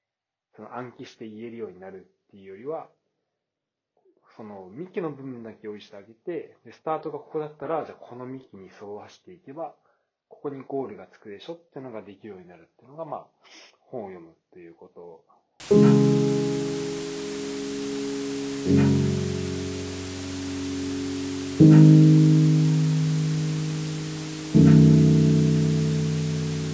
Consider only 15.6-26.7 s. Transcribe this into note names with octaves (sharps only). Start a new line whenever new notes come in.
C#3 E3 G#3
F#2 C#3 G#3
D#3 G#3 C4 D#4
F#2 D#3 A3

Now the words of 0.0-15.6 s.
その暗記して言えるようになるっていうよりは、その幹の部分だけ用意してあげて、で、スタートがここだったら、じゃあこの幹に沿わしていけば、ここにゴールがつくでしょっていうのができるようになるっていうのが、まあ、本を読むっていうこと